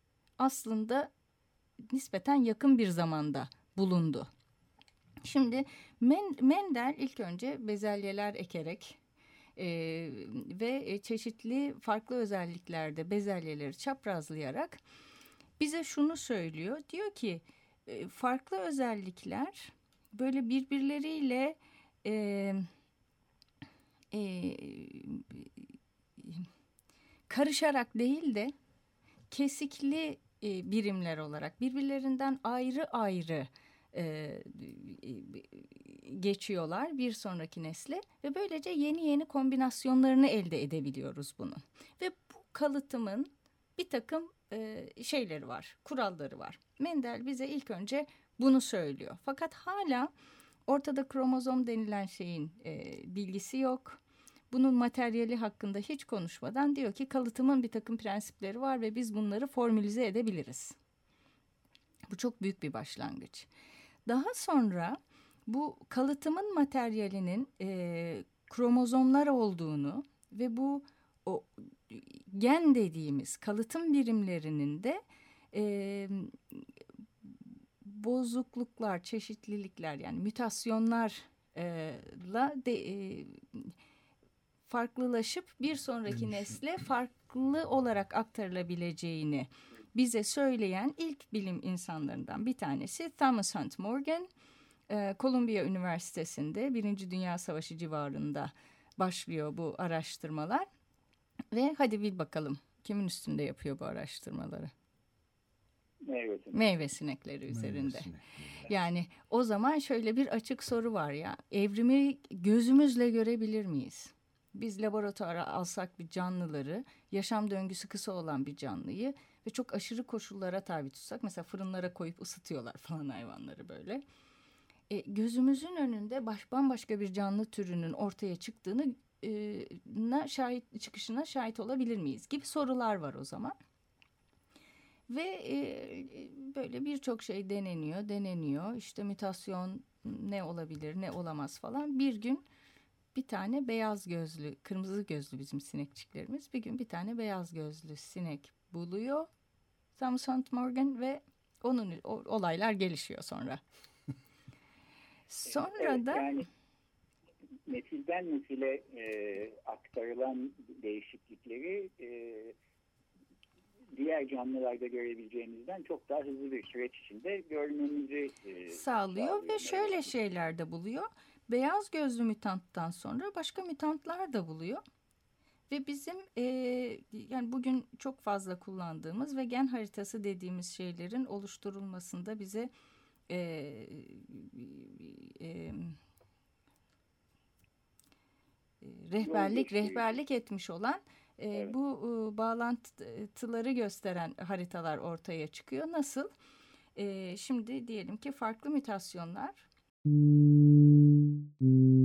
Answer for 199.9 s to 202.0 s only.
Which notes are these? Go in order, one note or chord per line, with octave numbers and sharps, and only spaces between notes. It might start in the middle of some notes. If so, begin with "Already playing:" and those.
D3
C3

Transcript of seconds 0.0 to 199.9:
aslında nispeten yakın bir zamanda bulundu. Şimdi Men- Mendel ilk önce bezelyeler ekerek e, ve çeşitli farklı özelliklerde bezelyeleri çaprazlayarak bize şunu söylüyor. Diyor ki e, farklı özellikler böyle birbirleriyle e, e, karışarak değil de kesikli e, birimler olarak birbirlerinden ayrı ayrı e, geçiyorlar bir sonraki nesle ve böylece yeni yeni kombinasyonlarını elde edebiliyoruz bunu. Ve bu kalıtımın bir takım e, şeyleri var, kuralları var. Mendel bize ilk önce bunu söylüyor. Fakat hala ortada kromozom denilen şeyin e, bilgisi yok. Bunun materyali hakkında hiç konuşmadan diyor ki kalıtımın bir takım prensipleri var ve biz bunları formülize edebiliriz. Bu çok büyük bir başlangıç. Daha sonra bu kalıtımın materyalinin e, kromozomlar olduğunu ve bu o gen dediğimiz kalıtım birimlerinin de e, bozukluklar, çeşitlilikler yani mutasyonlarla de, e, farklılaşıp bir sonraki nesle farklı olarak aktarılabileceğini bize söyleyen ilk bilim insanlarından bir tanesi Thomas Hunt Morgan. Ee, Columbia Üniversitesi'nde Birinci Dünya Savaşı civarında başlıyor bu araştırmalar. Ve hadi bil bakalım kimin üstünde yapıyor bu araştırmaları? meyve sinekleri üzerinde. Meyve sinekleri. Yani o zaman şöyle bir açık soru var ya. Evrimi gözümüzle görebilir miyiz? Biz laboratuvara alsak bir canlıları, yaşam döngüsü kısa olan bir canlıyı ve çok aşırı koşullara tabi tutsak, mesela fırınlara koyup ısıtıyorlar falan hayvanları böyle. E, gözümüzün önünde baş, bambaşka bir canlı türünün ortaya çıktığını e, şahit çıkışına şahit olabilir miyiz gibi sorular var o zaman. Ve e, böyle birçok şey deneniyor, deneniyor. İşte mutasyon ne olabilir, ne olamaz falan. Bir gün bir tane beyaz gözlü, kırmızı gözlü bizim sinekçiklerimiz. Bir gün bir tane beyaz gözlü sinek buluyor. Thomas Hunt Morgan ve onun olaylar gelişiyor sonra. Sonra evet, da yani nesilden nesile e, aktarılan değişiklikleri e, diğer canlılarda görebileceğimizden çok daha hızlı bir süreç içinde görmemizi e, sağlıyor, sağlıyor ve şöyle şeyler de buluyor. Beyaz gözlü mutanttan sonra başka mutantlar da buluyor. Ve bizim e, yani bugün çok fazla kullandığımız ve gen haritası dediğimiz şeylerin oluşturulmasında bize e, e, rehberlik rehberlik etmiş olan e, evet. bu e, bağlantıları gösteren haritalar ortaya çıkıyor. Nasıl? E, şimdi diyelim ki farklı mutasyonlar